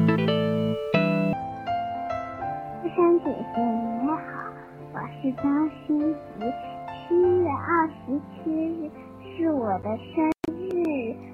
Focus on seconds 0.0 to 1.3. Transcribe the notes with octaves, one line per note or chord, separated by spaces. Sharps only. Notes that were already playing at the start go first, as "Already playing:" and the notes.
Already playing: A2 E3 A3
E4 A4
G4 B4
A4 D5
E3 G3 D4 B4 E5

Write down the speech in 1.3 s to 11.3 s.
珊珊姐姐你好，我是张欣怡，七月二十七日是我的生日。